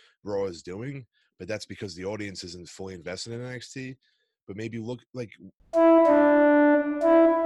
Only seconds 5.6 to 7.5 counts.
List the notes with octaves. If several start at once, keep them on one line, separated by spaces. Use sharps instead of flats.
E4
D4
E4